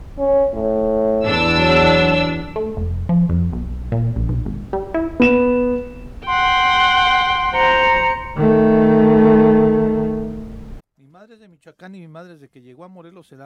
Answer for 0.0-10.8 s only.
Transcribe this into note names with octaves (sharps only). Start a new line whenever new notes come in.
C#4
A2
E2 D4 E6
F#3
A3
F1
F3
F2
B1
A#2
A#1
B1
G#1
G3
E4
B3 E7
F#5 G5 C6
C5 A#5 C#7
D#3 A3